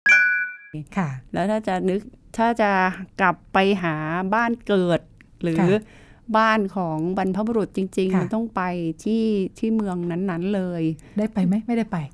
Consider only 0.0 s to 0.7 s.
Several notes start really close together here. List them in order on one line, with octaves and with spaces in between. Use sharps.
G#6 D7 F#6